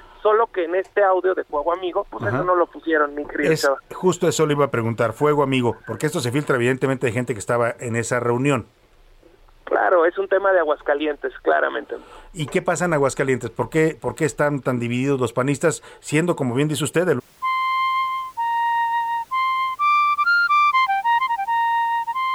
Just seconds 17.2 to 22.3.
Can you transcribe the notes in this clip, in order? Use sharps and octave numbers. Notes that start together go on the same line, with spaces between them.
C6
A#5
C6
D6
D6
F6
D6
C6
G5
A#5
C6
A#5
G5
A#5
A#5
C6